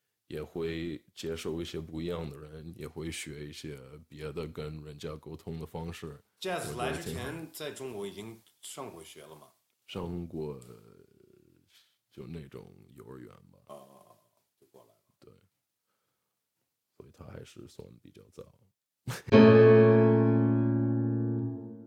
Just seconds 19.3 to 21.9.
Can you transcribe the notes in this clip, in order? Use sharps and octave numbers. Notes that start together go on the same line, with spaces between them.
A#2 A3 C#4 D#5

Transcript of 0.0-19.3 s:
也会接受一些不一样的人，也会学一些别的跟人家沟通的方式。Jazz 来之前在中国已经上过学了嘛？上过就那种幼儿园吧，啊，就过来了。对，所以他还是算比较早。